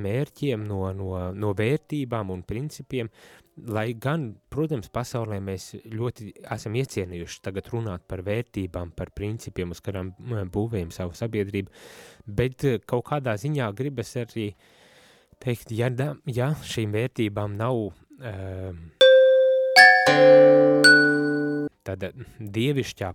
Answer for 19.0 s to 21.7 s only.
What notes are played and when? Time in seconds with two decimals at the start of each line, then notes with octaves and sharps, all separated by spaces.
19.01 C5
19.76 F#5 G#6 A6
20.06 D3 C4
20.84 F#6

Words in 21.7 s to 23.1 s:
tāda dievišķā